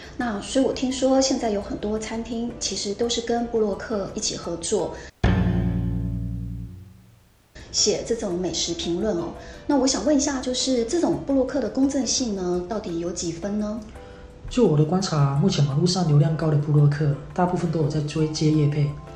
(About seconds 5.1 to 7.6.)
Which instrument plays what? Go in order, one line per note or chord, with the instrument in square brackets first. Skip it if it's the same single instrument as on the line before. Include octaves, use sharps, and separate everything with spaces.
[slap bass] A#1 F#2 F3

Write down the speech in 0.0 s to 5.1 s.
那所以，我听说现在有很多餐厅其实都是跟布洛克一起合作，